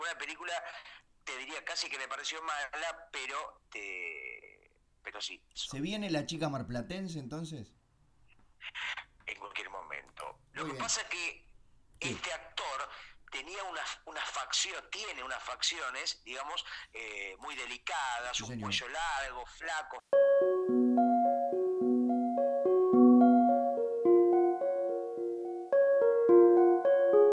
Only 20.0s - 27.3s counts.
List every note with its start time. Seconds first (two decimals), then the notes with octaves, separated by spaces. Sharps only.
20.13 C#5
20.41 F#4
20.69 B3
20.97 F5
21.25 C#5
21.53 F#4
21.81 B3
22.09 F5
22.37 C#5
22.65 F#4
22.93 B3
23.21 F5
23.49 C#5
23.77 A#4
24.05 F4
24.33 F#5
24.61 C#5
24.89 A#4
25.17 F4
25.45 F#5
25.73 C#5
26.02 A#4
26.29 F4
26.57 F#5
26.85 C#5
27.13 G#4